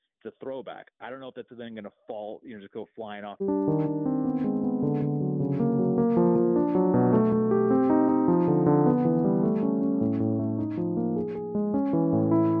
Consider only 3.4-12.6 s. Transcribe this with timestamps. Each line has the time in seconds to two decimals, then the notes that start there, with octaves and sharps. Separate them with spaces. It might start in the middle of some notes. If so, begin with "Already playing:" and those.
Already playing: G3 G4
3.48 D4
3.68 D#3
3.86 D#3
4.06 C4
4.25 B3
4.44 G#3
4.63 B3
4.83 D3
5.02 D3
5.21 F#3
5.40 C#3
5.60 A#3
5.79 F#3
5.98 A#3
6.17 F3
6.36 F3
6.56 D4
6.75 F#3
6.94 B2
7.13 A3
7.32 A3
7.51 G4
7.71 C4
7.90 D#4
8.09 D#4
8.28 F3
8.48 D3
8.66 D3
8.86 B3
9.05 E3
9.24 G3
9.43 A3
9.63 C#4
9.81 C#4
10.01 A2
10.20 A2
10.39 A3
10.58 D#4
10.77 F3
10.97 A#3
11.16 G#4
11.35 G#4
11.55 G#3
11.74 C#4
11.93 E3
12.13 A2
12.31 E4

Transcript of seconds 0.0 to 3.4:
it's a throwback. I don't know if that's then going to fall, you know, just go flying off